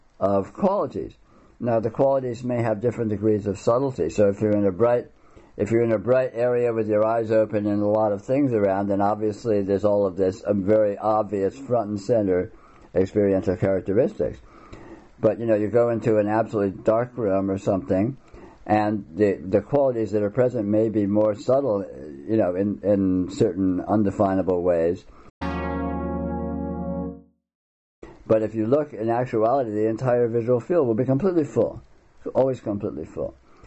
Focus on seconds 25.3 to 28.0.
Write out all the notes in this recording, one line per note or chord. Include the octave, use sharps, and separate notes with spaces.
D#2 F3 F#3 A#3 C#4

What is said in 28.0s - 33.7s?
But if you look in actuality, the entire visual field will be completely full, always completely full,